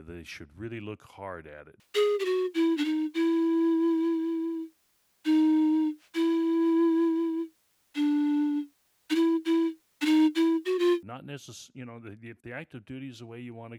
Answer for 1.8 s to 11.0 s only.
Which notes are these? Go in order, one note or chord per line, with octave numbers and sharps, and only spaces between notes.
G#4
G4
F#4
E4
D4
D#4
E4
D#4
E4
D4
D#4
E4
E4
D4
D#4
E4
F#4
F4